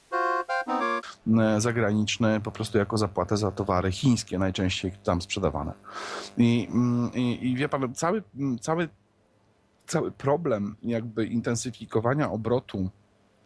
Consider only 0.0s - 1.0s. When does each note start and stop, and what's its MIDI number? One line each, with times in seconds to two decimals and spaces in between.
0.12 0.41 65
0.12 0.41 66
0.12 0.41 72
0.49 0.61 72
0.49 0.61 77
0.49 0.61 79
0.49 0.61 89
0.67 0.80 59
0.67 0.80 60
0.67 0.80 63
0.80 0.98 58
0.80 0.98 65
0.80 0.98 73
0.80 0.98 86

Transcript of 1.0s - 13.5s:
m, zagraniczny po prostu jako zapłatę za towary chińskie najczęściej tam sprzedawane. I, mm, i, i wie pan, cały, mm, cały, cały problem jakby intensyfikowania obrotu